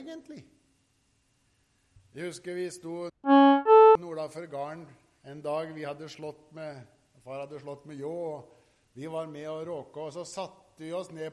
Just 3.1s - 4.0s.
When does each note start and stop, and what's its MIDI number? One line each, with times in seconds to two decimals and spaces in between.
3.26 3.54 61
3.67 3.93 69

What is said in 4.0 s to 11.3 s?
nordafor gården en dag vi hadde slått med Far hadde slått med ljå, og vi var med og råka. Og så satte vi oss ned